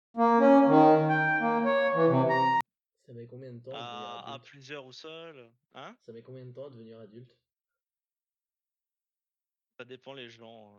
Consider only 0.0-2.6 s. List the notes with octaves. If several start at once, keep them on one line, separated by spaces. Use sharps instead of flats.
A#3
C#4
D#3
G5
A#3
C#5
E3
C3
A#5